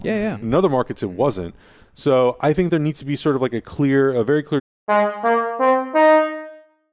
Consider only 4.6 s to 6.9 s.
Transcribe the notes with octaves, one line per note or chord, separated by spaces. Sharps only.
G#3
A#3
C4
D#4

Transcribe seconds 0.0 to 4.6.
Yeah, yeah. In other markets, it wasn't. So I think there needs to be sort of like a clear, a very clear